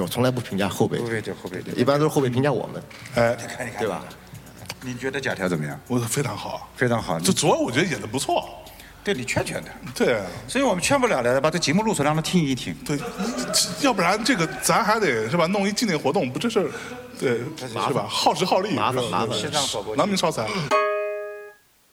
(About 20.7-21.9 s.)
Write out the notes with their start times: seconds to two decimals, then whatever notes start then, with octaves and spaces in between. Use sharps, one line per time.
20.71 G#4 D#5 C#6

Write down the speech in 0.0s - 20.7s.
有，从来不评价后辈，后辈对后辈对一般都是后辈评价我们，哎，看一看对吧？？你觉得贾条怎么样？我非常好，非常好，这主要我觉得演的不错。对你劝劝他，对所以我们劝不了的，把这节目录出来让他听一听。对，要不然这个咱还得是吧？弄一纪念活动，不这事儿，对是吧？耗时耗力，麻烦麻烦西藏早博囊明烧财。